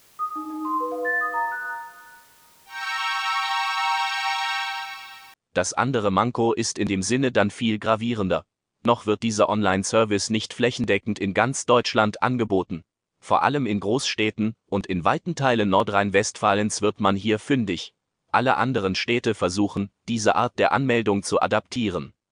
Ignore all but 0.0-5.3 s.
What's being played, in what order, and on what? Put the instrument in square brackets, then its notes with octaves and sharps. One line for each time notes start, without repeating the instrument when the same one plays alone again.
[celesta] D#6
D#4
D#4
C6
B4
F5
A6
D#6
A#5
F#6
[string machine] G5 A#5 C#6 E6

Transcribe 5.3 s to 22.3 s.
Das andere Manko ist in dem Sinne dann viel gravierender. Noch wird dieser Online-Service nicht flächendeckend in ganz Deutschland angeboten. Vor allem in Großstädten und in weiten Teilen Nordrhein-Westfalens wird man hier fündig. Alle anderen Städte versuchen, diese Art der Anmeldung zu adaptieren.